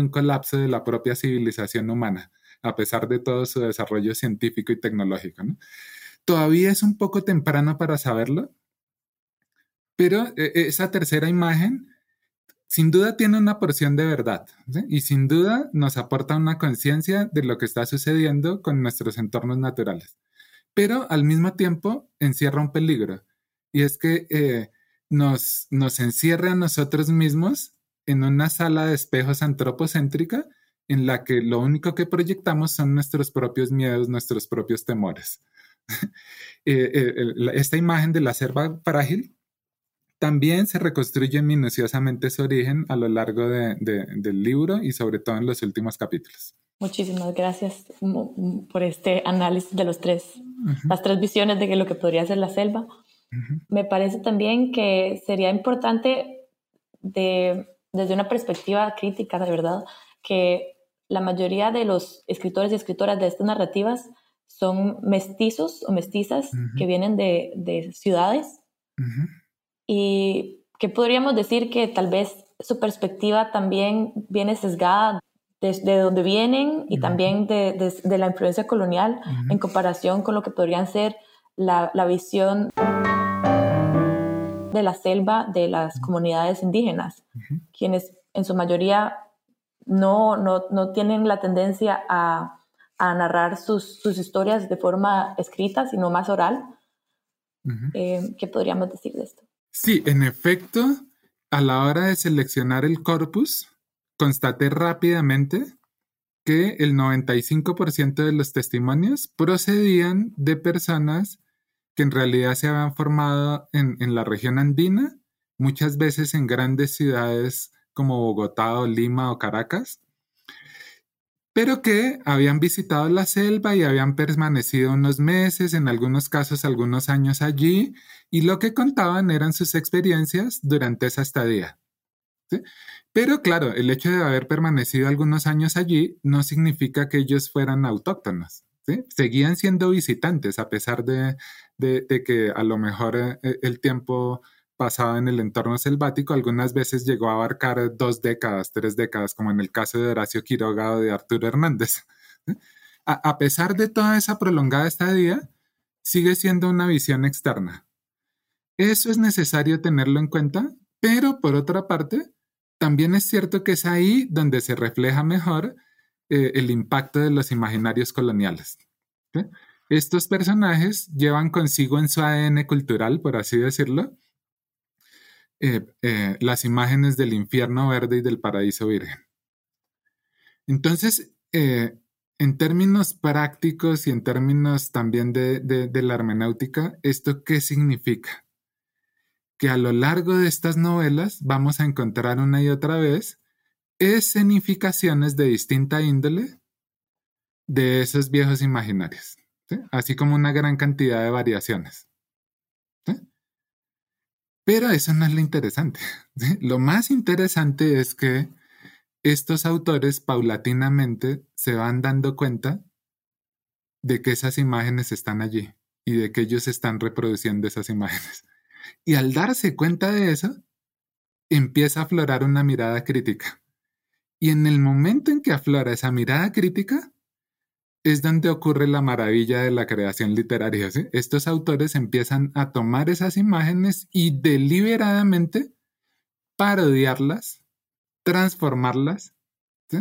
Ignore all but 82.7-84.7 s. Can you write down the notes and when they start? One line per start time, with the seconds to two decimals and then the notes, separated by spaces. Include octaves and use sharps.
82.77 G2 A3 A4 G5
83.05 C#6 A#6
83.44 A1 D5 G5
83.70 D#3
83.94 E3 D5